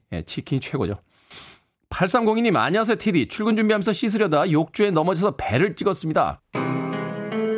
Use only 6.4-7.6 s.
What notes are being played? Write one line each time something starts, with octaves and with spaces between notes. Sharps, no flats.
C2 C3 E3 G#3
G#3
A3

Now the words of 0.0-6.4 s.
예, 치킨이 최고죠. 8302님, 안녕하세요, 테디. 출근 준비하면서 씻으려다 욕조에 넘어져서 배를 찍었습니다.